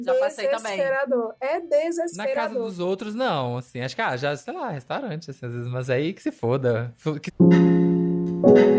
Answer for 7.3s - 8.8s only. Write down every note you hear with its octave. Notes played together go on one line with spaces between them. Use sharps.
F3 G#3 C#4
G#3 B3 F#4 C#5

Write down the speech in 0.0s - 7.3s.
Já passei também. desesperador. É Na desesperador. casa dos outros, não, assim. Acho que, ah, já, sei lá, restaurante, assim, às vezes. Mas aí que se foda. Que